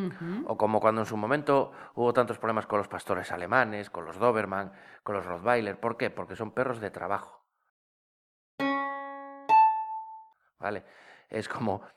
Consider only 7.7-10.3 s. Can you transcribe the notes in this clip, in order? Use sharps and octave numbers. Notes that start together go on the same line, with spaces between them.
C#4
A5